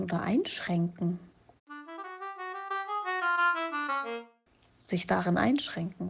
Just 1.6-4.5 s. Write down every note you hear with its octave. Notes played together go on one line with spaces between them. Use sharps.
D4
E4
G4
F#4
G4
F#4
G4
G4
G#4
F#4
F4
F4
E4
D4
C#4
A#3